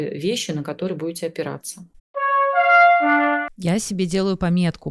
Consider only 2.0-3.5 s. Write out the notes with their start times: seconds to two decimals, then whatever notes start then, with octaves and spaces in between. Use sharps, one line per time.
2.17 C#5
2.55 F5
3.02 D4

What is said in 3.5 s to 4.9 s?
Я себе делаю пометку.